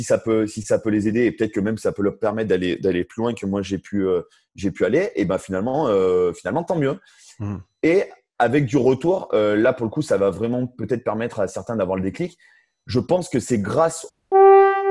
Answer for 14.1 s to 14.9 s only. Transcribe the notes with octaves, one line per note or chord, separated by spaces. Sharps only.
G4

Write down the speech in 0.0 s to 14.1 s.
ça peut, si ça peut les aider et peut-être que même ça peut leur permettre d'aller, d'aller plus loin que moi j'ai pu, euh, j'ai pu aller, et ben finalement, euh, finalement tant mieux. Mmh. Et avec du retour, là pour le coup, ça va vraiment peut-être permettre à certains d'avoir le déclic. Je pense que c'est grâce